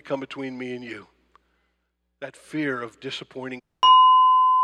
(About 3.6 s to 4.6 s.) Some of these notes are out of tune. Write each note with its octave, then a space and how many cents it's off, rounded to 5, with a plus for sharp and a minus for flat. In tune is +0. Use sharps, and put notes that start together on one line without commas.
C6 -45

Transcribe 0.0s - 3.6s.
come between me and you. That fear of disappointing